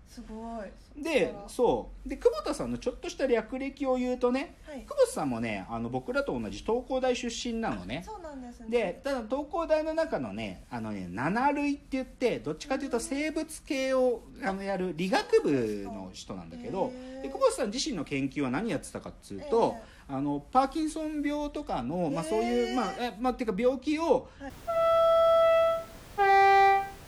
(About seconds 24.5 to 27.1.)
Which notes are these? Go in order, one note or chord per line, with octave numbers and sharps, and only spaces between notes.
E5
G4